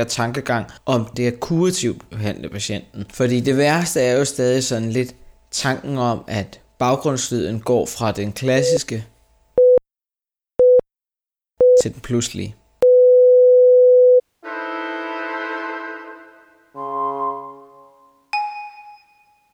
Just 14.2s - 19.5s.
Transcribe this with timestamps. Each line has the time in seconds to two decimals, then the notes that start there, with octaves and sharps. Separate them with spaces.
14.45 D#4 E4 A4 B4 C5
16.76 C#3 C6
18.33 G#5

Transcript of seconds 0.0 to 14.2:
tankegang om det er kurativt behandle patienten. Fordi det værste er jo stadig sådan lidt tanken om, at baggrundslyden går fra den klassiske til den pludselige.